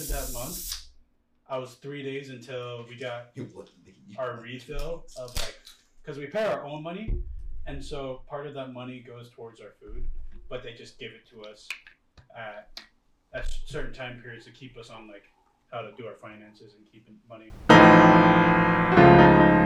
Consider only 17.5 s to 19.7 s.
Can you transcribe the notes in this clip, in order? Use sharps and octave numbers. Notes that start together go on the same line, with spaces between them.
A1 A2 F3 D#4
F#4
C#2 C#3 F3 A3 F4
D#4
D#4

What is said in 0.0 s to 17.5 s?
of that month, I was three days until we got You wouldn't. You our refill of like because we pay our own money and so part of that money goes towards our food but they just give it to us at, at certain time periods to keep us on like how to do our finances and keep money